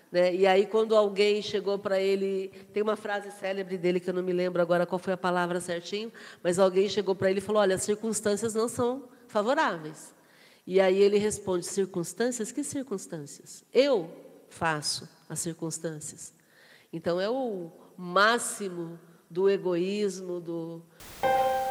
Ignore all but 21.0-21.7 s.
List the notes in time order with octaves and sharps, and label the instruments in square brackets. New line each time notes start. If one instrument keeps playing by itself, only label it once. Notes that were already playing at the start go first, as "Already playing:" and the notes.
[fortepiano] C5 [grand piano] G5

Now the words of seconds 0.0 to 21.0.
Né? E aí, quando alguém chegou para ele, tem uma frase célebre dele que eu não me lembro agora qual foi a palavra certinho, mas alguém chegou para ele e falou: Olha, as circunstâncias não são favoráveis. E aí ele responde: circunstâncias? Que circunstâncias? Eu faço as circunstâncias. Então é o máximo do egoísmo, do,